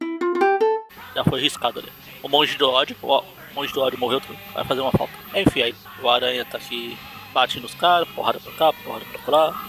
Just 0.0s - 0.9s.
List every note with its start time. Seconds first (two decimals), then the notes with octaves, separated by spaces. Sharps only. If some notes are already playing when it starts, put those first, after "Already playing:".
0.01 E4
0.21 F4
0.35 F4
0.41 G4
0.60 A4